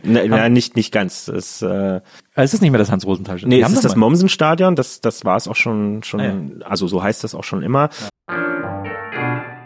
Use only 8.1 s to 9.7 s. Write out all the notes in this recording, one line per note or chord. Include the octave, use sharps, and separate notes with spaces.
E3 F3 A#3 C#4 D4
G2
A3 A4 A#4
B2 D4 F4 G4 G#4
A5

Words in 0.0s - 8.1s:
Na, na, nicht, nicht ganz. Das, äh, Äh, Es ist nicht mehr das Hans-Rosenthal-Stadion. nee, Die es haben ist das Mommsen-Stadion, das, das war es auch schon, schon Ah, also so heißt das auch schon immer.